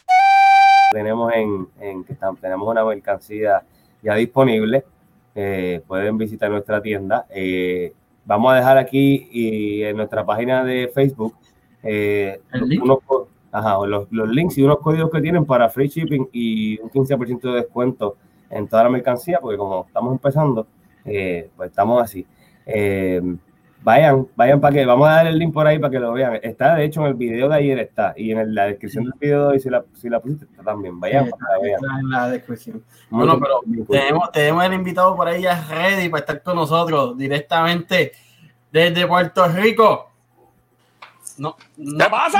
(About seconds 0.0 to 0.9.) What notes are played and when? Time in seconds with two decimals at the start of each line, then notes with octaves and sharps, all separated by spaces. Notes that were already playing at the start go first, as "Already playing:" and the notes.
0.09 F#5
0.19 G5